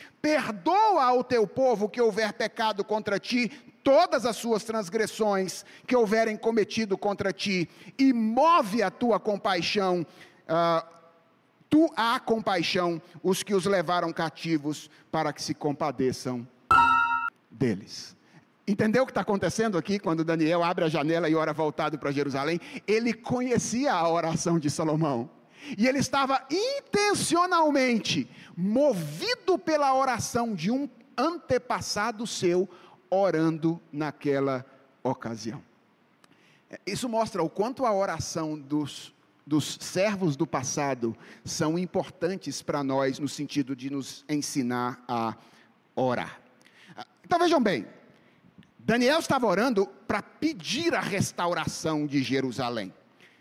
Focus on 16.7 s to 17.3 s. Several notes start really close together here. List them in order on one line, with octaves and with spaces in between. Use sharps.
E6 F6 A#5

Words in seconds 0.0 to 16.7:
Perdoa ao teu povo que houver pecado contra ti, todas as suas transgressões que houverem cometido contra ti, e move a tua compaixão, uh, tu há compaixão, os que os levaram cativos, para que se compadeçam